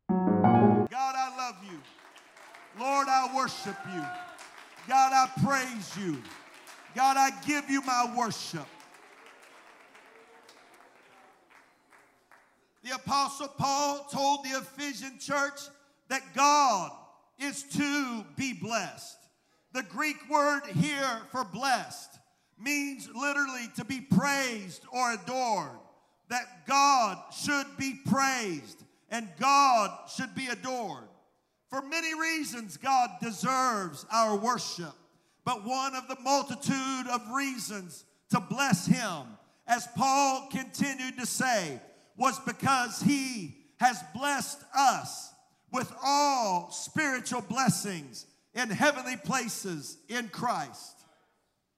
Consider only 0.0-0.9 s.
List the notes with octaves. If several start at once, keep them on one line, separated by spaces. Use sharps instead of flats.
F#3
G#2
A#2 F#5
G#5
G#3 F#4 F#5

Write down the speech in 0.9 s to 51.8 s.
God, I love you. Lord, I worship you. God, I praise you. God, I give you my worship. The Apostle Paul told the Ephesian church that God is to be blessed. The Greek word here for blessed means literally to be praised or adored. That God should be praised and God should be adored. For many reasons, God deserves our worship. but one of the multitude of reasons to bless him, as Paul continued to say, was because he has blessed us with all spiritual blessings in heavenly places in Christ.